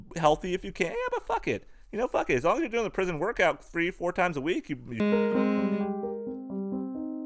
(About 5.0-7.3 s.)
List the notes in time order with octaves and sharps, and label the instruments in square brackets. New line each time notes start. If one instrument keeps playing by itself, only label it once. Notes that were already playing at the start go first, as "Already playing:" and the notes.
Already playing: [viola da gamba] G#3
[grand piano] A#4
[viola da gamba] G#3 [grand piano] C4
[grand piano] G3
G4
A#4
C4
G3
C4
D#4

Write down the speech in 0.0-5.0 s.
healthy if you can. Yeah, but fuck it. You know, fuck it. As long as you're doing the prison workout three, four times a week, you, you